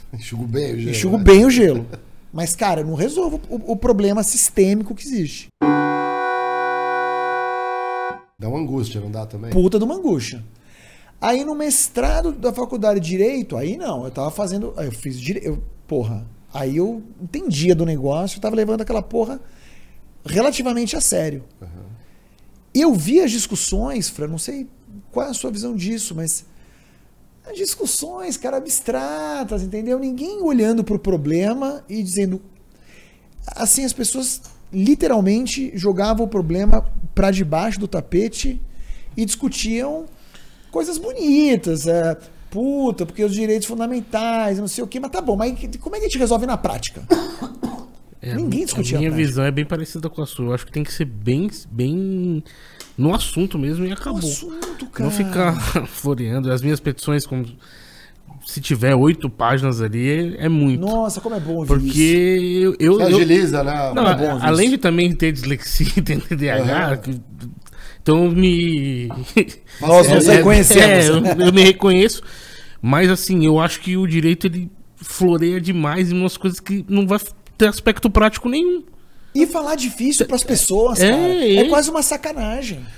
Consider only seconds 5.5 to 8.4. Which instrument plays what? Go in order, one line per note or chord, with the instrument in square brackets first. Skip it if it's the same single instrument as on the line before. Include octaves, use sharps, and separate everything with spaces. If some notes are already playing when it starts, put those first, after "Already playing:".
[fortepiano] D3 [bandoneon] F#4 B4 G5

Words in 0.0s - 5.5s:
Enxugo bem o gelo. Enxugo né? bem o gelo. Mas, cara, eu não resolvo o, o problema sistêmico que existe.